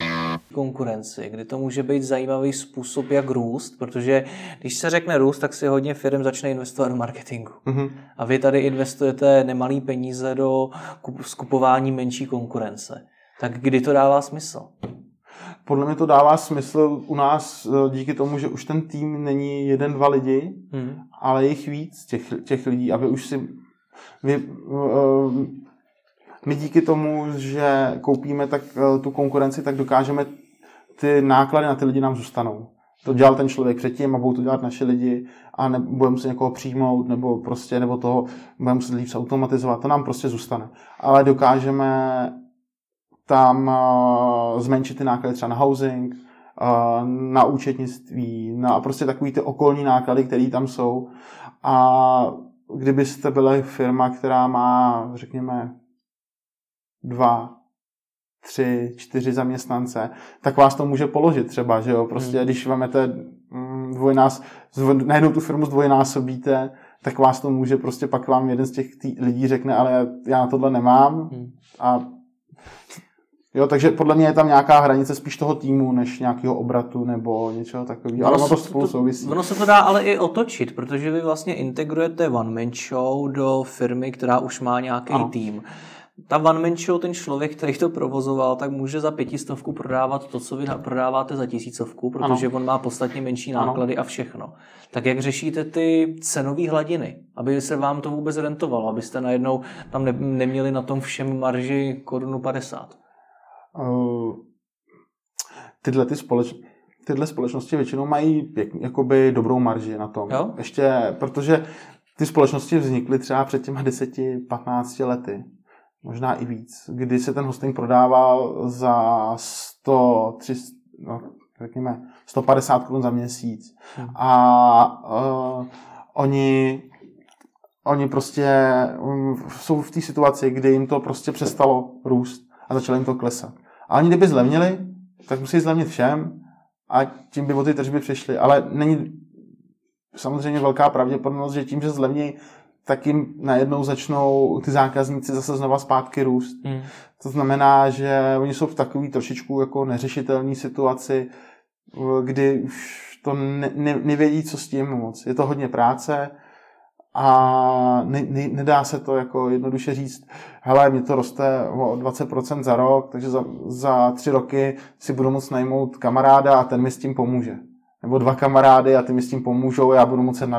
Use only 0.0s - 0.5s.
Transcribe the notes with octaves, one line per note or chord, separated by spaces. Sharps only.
E2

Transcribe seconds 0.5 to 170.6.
konkurenci, kdy to může být zajímavý způsob, jak růst, protože když se řekne růst, tak si hodně firm začne investovat do marketingu. Mm-hmm. A vy tady investujete nemalý peníze do skupování menší konkurence. Tak kdy to dává smysl? Podle mě to dává smysl u nás eh, díky tomu, že už ten tým není jeden, dva lidi, hmm. ale jich víc těch, těch lidí, aby už si vy, uh, my díky tomu, že koupíme tak eh, tu konkurenci, tak dokážeme ty náklady na ty lidi nám zůstanou. To dělal ten člověk předtím a budou to dělat naši lidi a ne, budeme se někoho přijmout nebo prostě, nebo toho budeme se líp automatizovat. To nám prostě zůstane. Ale dokážeme tam uh, zmenšit ty náklady třeba na housing, uh, na účetnictví, na prostě takový ty okolní náklady, které tam jsou. A kdybyste byli firma, která má, řekněme, dva, tři, čtyři zaměstnance, tak vás to může položit třeba, že jo, prostě hmm. když vezmete mm, dvojnás, najednou tu firmu zdvojnásobíte, tak vás to může prostě pak vám jeden z těch tý, lidí řekne, ale já na tohle nemám hmm. a Jo, takže podle mě je tam nějaká hranice spíš toho týmu, než nějakého obratu nebo něčeho takového. Ale ono to spolu souvisí. Ono se to dá ale i otočit, protože vy vlastně integrujete one man show do firmy, která už má nějaký ano. tým ta one man show, ten člověk, který to provozoval, tak může za pětistovku prodávat to, co vy prodáváte za tisícovku, protože ano. on má podstatně menší náklady ano. a všechno. Tak jak řešíte ty cenové hladiny, aby se vám to vůbec rentovalo, abyste najednou tam ne, neměli na tom všem marži korunu 50? Uh, tyhle ty společnosti tyhle společnosti většinou mají jakoby dobrou marži na tom. Jo? Ještě, protože ty společnosti vznikly třeba před těma 10-15 lety možná i víc, kdy se ten hosting prodával za 100, 300, no, řekněme 150 korun za měsíc. Hmm. A uh, oni oni prostě um, jsou v té situaci, kdy jim to prostě přestalo růst a začalo jim to klesat. A oni kdyby zlevnili, tak musí zlevnit všem a tím by o ty tržby přišly. Ale není samozřejmě velká pravděpodobnost, že tím, že zlevní tak jim najednou začnou ty zákazníci zase znova zpátky růst. Hmm. To znamená, že oni jsou v takový trošičku jako neřešitelné situaci, kdy už to ne, ne, nevědí, co s tím moc. Je to hodně práce a ne, ne, nedá se to jako jednoduše říct, hele, mě to roste o 20% za rok, takže za, za tři roky si budu moct najmout kamaráda a ten mi s tím pomůže. Nebo dva kamarády a ty mi s tím pomůžou a já budu moct na